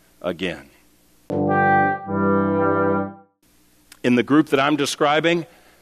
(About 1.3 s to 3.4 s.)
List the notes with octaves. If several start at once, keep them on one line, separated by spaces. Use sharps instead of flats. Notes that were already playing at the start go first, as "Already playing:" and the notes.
Already playing: G2 D3 F3
G4
G2 E3 G3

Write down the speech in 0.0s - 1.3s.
again?